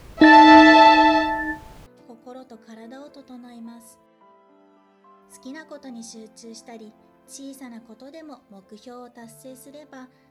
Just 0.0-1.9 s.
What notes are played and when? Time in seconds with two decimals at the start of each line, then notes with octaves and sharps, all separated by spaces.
0.21 D#4 E5 A5 A6